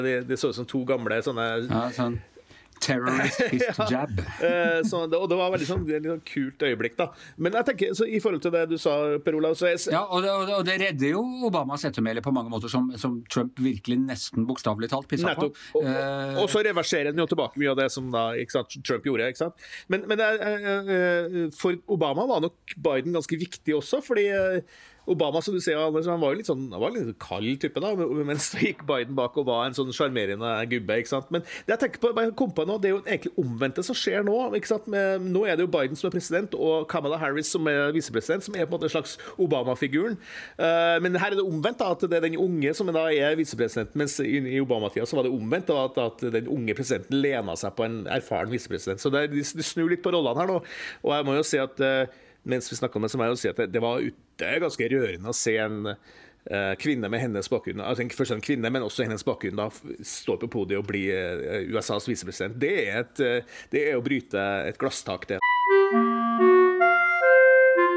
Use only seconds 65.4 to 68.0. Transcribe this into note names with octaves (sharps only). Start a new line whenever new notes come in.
B5
G4
A#3
F#4
F5
C5
F4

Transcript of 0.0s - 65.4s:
De, de så ut som to gamle sånne ja, sånn Terrorist fist jab. ja. så, og det var veldig sånn, et sånn kult øyeblikk, da. Men jeg tenker, så i forhold til det du sa, Per Olav så jeg... Ja, og det, og det, redder jo Obamas ettermæle på mange måter, som, som Trump virkelig nesten bokstavelig talt pissa på. Og, og, og, så reverserer han jo tilbake mye av det som da, sant, Trump gjorde. ikke sant? Men, men uh, for Obama var nok Biden ganske viktig også, fordi Obama som du ser, han var jo litt sånn, han var litt kald type, da, mens det gikk Biden bak og var en sånn sjarmerende gubbe. ikke sant? Men det jeg tenker på, jeg kom på nå, det er jo egentlig omvendte som skjer nå. Med, nå er det jo Biden som er president, og Kamala Harris som er visepresident, som er på en måte en slags Obama-figuren. Uh, men her er det omvendt, da, at det er den unge som da er visepresident, mens i, i Obama-tida så var det omvendt, da, at, at, den unge presidenten lena seg på en erfaren visepresident. Så det, de, de snur litt på rollene her nå, og jeg må jo si at uh, mens vi snakka om det, så må jeg jo si at det, det var ute ganske rørende å se en kvinne med hennes bakgrunn, altså først en kvinne, men også hennes bakgrunn, da står på podiet og blir eh, USAs visepresident. Det, eh, det, er å bryte et glasstak, det.